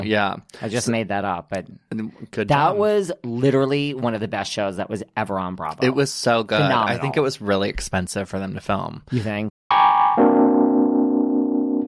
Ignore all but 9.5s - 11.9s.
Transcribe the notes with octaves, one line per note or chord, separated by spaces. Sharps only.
G5 G#5 A#5 B5 C#6 D6
A#3 C4 D4 F#4 A#4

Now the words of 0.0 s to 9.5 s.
Yeah, I just made that up, but good. that job. was literally one of the best shows that was ever on Bravo. It was so good. I think it was really expensive for them to film. You think?